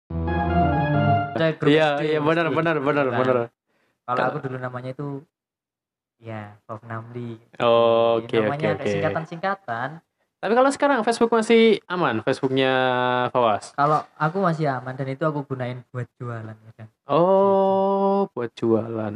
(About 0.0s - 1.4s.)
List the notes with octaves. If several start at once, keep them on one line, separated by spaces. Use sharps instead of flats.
E2
F3 G#5
E2
F5
D3
G#5
D3
G#2 F5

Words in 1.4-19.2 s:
ada grup iya, SD, iya, benar, benar, benar, kan. benar. kalau aku dulu namanya itu ya Prof Namli Oh, Oke, oke, namanya kayak oke. singkatan-singkatan Tapi kalau sekarang Facebook masih aman, Facebooknya Fawas. kalau aku masih aman dan itu aku gunain buat jualan ya kan Oh, buat jualan.